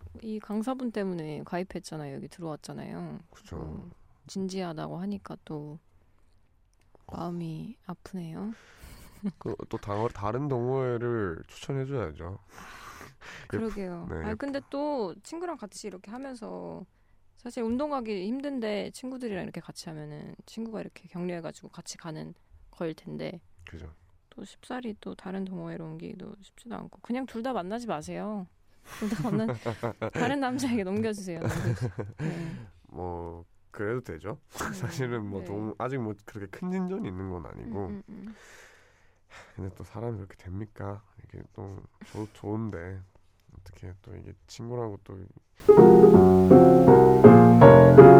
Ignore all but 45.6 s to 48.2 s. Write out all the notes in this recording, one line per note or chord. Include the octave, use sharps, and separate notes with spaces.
G#4
C3 F3 G#3 F#4 A#4
G#4
F#2 F#4
C#3 F3 C4 F#4
C2 F#4 A#4
A#2 F3 G#4 C5
F1 A#4 C#5
C#3 F#3 F4 G#4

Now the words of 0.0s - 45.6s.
이 강사분 때문에 가입했잖아요. 여기 들어왔잖아요. 그렇죠. 음, 진지하다고 하니까 또 마음이 아프네요. 그또 다른 동호회를 추천해줘야죠. 그러게요. 네. 아 근데 또 친구랑 같이 이렇게 하면서 사실 운동 가기 힘든데 친구들이랑 이렇게 같이 하면은 친구가 이렇게 격려해가지고 같이 가는 거일 텐데 그죠. 또또 쉽사리 또 다른 동호회로 옮기기도 쉽지도 않고 그냥 둘 다 만나지 마세요. 둘 다 만나 다른 남자에게 넘겨주세요. 네. 뭐 그래도 되죠. 사실은 뭐 네. 동, 아직 뭐 그렇게 큰 진전이 있는 건 아니고 음, 음, 음. 근데 또 사람이 그렇게 됩니까? 이게 또 좋- 좋은데 어떻게 또 이게 친구라고 또